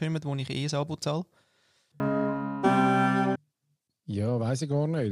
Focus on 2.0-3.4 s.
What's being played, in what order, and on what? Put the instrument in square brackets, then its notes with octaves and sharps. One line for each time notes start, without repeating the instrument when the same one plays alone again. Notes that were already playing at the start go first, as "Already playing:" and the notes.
Already playing: [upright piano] C#3 [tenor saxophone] G#3
[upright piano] C3 [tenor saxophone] G3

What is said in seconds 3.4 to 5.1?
Ja, weiß ich gar nicht.